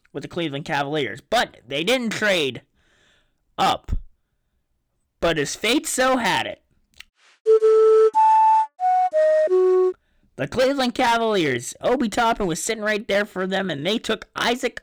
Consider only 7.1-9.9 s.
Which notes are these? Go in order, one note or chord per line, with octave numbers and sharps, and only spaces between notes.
A4
A4
A5
F#5
D#5
F#4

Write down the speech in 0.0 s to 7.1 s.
with the Cleveland Cavaliers. But they didn't trade up. But as fate so had it,